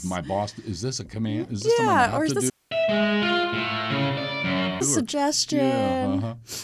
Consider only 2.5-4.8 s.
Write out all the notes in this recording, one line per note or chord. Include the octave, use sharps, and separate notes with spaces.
E5
G#3
F4
A2
C#3
D5
F#2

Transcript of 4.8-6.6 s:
a suggestion? Yeah. Uh-huh.